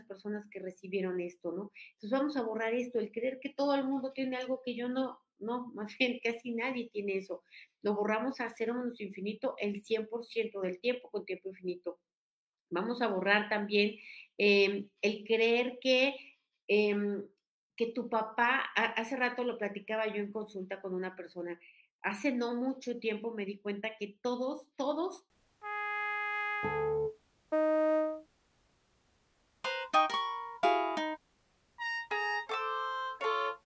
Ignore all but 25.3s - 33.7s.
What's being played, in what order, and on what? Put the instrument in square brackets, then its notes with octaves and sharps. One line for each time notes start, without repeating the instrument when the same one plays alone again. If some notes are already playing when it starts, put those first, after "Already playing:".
[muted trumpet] G#4
[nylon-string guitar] D2 A4
[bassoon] D#4
[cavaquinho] B4 C5 A#5
D#4 D#5 G5 C#6
A#4 B5 C#6
E4 F#4 G#4 F5
D#4
[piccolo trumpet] A#5
[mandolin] G#4 [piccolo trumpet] A#5
[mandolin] A4 D6 E6 [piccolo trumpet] C5
[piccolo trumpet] F4 [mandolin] A4 C#5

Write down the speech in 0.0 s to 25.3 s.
personas que recibieron esto, ¿no? Entonces vamos a borrar esto, el creer que todo el mundo tiene algo que yo no, no, más bien casi nadie tiene eso. Lo borramos a cero menos infinito el 100% del tiempo con tiempo infinito. Vamos a borrar también em, el creer que, em, que tu papá, hace rato lo platicaba yo en consulta con una persona, hace no mucho tiempo me di cuenta que todos, todos,